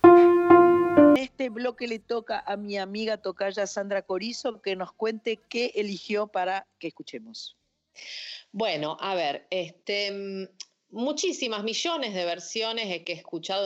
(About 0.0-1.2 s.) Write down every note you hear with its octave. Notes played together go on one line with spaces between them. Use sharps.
F4
F4
D4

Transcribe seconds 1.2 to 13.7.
este bloque le toca a mi amiga tocaya Sandra Corizo que nos cuente qué eligió para que escuchemos. Bueno, a ver, este, muchísimas millones de versiones que he escuchado